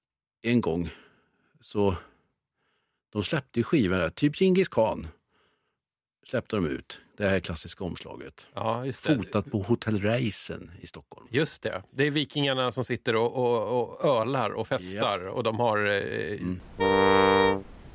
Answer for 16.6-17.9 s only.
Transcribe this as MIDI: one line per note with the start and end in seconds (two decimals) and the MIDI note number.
16.80 17.57 43
16.80 17.51 70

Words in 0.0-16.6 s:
en gång så de släppte skivor, där, typ Genghis khan släppte de ut. Det här klassiska omslaget. Ja. Fotat på Hotell Reisen i Stockholm. Just det. Det är vikingarna som sitter och, och, och ölar och festar och de har eh,